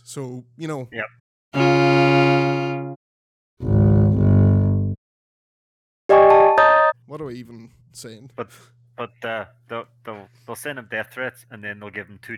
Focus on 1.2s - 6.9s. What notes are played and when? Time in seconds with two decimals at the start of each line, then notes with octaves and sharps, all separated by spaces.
1.55 C#3 F4
3.63 G#1 C#2
4.17 G1
6.09 G4 D5 D#5 G5 G#5 C#6
6.30 A5
6.58 C#5 D#5 A#5 D#6 G6 A6